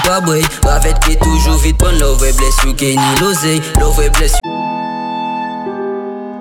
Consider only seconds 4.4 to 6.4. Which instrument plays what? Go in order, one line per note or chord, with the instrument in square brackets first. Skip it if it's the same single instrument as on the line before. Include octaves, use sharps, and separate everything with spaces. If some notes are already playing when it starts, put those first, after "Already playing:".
[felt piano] E3 [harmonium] G#3 B3 [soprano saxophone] A5
[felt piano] G4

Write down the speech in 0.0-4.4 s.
pas boy Ravette qui est toujours vite bon Love bless you Kenny l'oseille Love bless